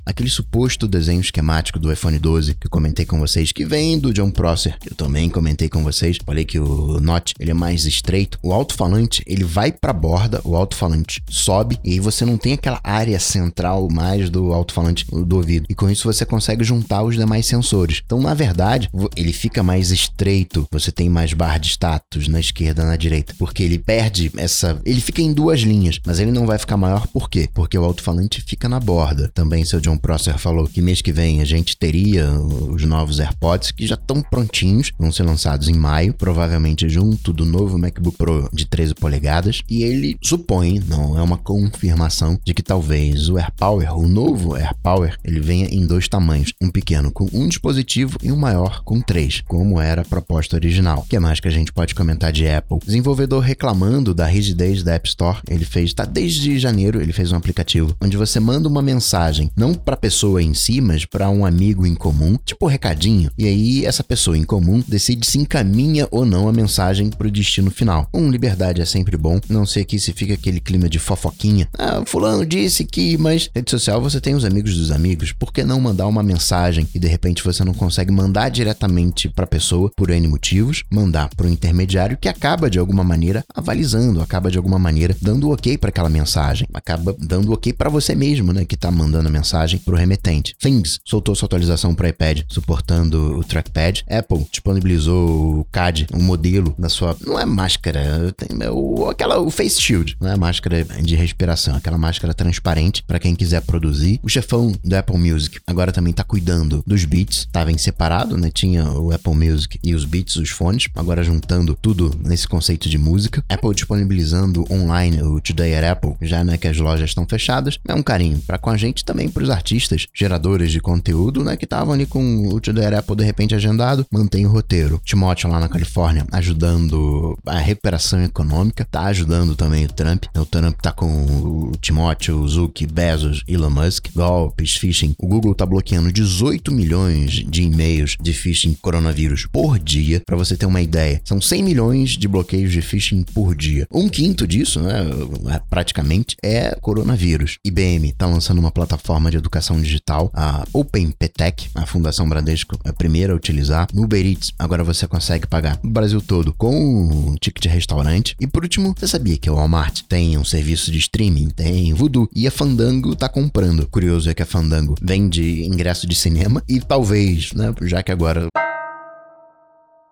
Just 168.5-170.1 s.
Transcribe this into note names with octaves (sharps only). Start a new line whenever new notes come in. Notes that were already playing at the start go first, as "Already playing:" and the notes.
E5 A#5 D#6 G6 C7